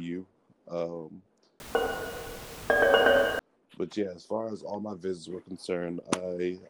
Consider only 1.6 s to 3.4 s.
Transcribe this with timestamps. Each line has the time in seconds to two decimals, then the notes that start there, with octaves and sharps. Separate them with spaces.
1.75 C5
2.70 D5
2.82 C#5
2.94 C5
3.06 C#5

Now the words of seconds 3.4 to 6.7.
but yeah, as far as all my visits were concerned, I